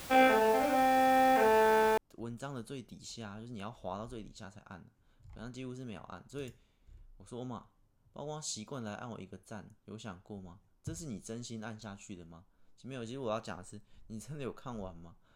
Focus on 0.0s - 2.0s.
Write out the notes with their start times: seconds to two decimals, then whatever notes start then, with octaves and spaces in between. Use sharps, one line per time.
0.11 C4
0.29 A3
0.41 A3
0.53 C4
0.61 D4
0.69 C4
1.37 A3